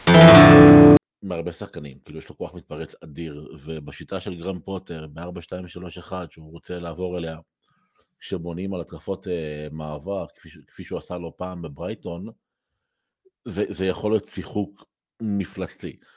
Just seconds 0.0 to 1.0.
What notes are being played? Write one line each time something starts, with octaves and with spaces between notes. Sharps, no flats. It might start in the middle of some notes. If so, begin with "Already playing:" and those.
F2
E3
F2
A2
D3